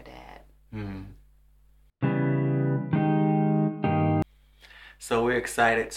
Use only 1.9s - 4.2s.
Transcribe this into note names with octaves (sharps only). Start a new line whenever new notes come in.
C#3 E3 G3 B3
D#3 G#3 D#4 G4
G2 D#3 A#3 D#4 G4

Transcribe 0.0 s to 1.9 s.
dad. Mhm.